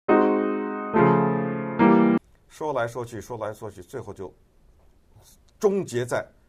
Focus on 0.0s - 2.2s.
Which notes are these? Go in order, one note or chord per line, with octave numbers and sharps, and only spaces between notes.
G#3 C4 D#4 F#4
C#3 F3 A3
E3 G3 A#3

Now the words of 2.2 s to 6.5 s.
说来说去，说来说去，最后就终结在